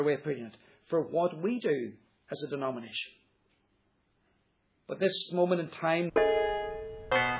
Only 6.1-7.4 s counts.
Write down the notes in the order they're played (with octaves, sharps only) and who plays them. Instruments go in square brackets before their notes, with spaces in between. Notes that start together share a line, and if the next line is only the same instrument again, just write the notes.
[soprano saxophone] G#4 [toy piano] A4 D#5
[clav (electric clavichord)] B2 B3 [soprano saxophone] C5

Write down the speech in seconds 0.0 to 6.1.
way of putting it, for what we do as a denomination. But this moment in time,